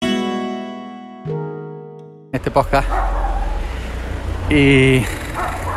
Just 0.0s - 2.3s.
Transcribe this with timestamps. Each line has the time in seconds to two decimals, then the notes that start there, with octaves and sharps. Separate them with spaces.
0.02 G3 G#3 B3 E4 F#4
1.25 D#3 G#4 A#4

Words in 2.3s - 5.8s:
este podcast. Y.